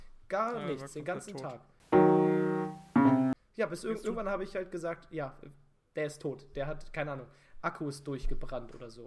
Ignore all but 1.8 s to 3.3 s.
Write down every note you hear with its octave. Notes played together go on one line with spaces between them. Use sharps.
D#3 F#3
C#3
C3